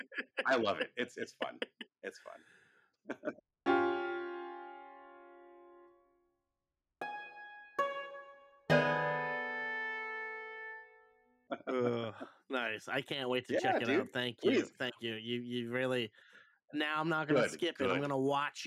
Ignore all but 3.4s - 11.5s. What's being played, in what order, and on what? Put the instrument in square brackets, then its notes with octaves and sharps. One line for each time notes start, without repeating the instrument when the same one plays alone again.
[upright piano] C#4 F4 G4
[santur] G#5
C#5
[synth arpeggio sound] D#3 [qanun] B3 G#4 [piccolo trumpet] A4 [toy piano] C5 D5 E5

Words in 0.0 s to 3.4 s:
I love it. It's it's fun. It's fun.